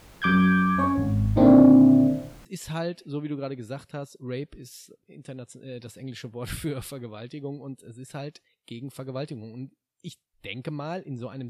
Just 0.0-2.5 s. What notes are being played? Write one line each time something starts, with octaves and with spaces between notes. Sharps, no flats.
F#2 D6 G6 G#6
C#4 C#5
G#1
A#2 D3 D#3 C4 D4 E4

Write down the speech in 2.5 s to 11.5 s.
ist halt, so wie du gerade gesagt hast, Rape ist äh, das englische Wort für Vergewaltigung und es ist halt gegen Vergewaltigung. Und denke mal, in so einem